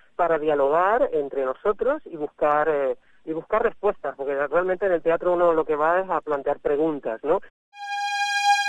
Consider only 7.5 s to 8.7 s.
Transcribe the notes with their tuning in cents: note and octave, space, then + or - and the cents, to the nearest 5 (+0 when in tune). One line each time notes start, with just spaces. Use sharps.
G#5 -40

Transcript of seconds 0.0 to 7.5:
para dialogar entre nosotros y buscar eh, y buscar respuestas, porque realmente en el teatro uno lo que va es a plantear preguntas, ¿no?